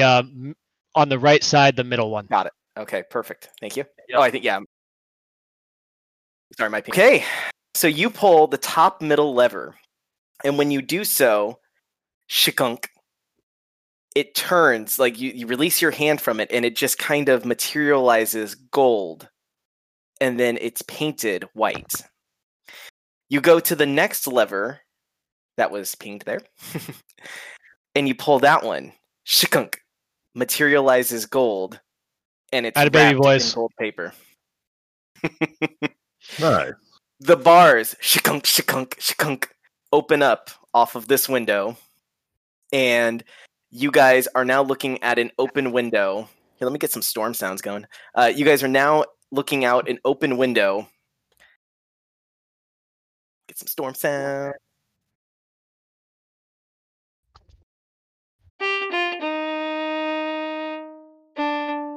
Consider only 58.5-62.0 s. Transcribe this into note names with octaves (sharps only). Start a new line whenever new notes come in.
G4
F4
D#4
D4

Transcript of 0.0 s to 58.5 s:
um, on the right side, the middle one. Got it. Okay, perfect. Thank you. Yep. Oh, I think yeah. Sorry, my ping. Okay, so you pull the top middle lever, and when you do so, shikunk, it turns like you, you release your hand from it, and it just kind of materializes gold, and then it's painted white. You go to the next lever that was pinged there, and you pull that one. Shikunk materializes gold, and it's Atta baby wrapped boys. in gold paper. Nice. the bars shikunk shikunk shikunk open up off of this window and you guys are now looking at an open window here let me get some storm sounds going uh, you guys are now looking out an open window get some storm sound